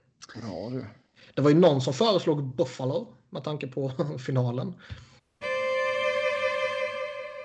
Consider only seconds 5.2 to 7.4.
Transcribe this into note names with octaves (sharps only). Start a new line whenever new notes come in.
C5 D5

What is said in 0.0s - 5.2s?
Ja, du. Det var ju någon som föreslog Buffalo med tanke på finalen.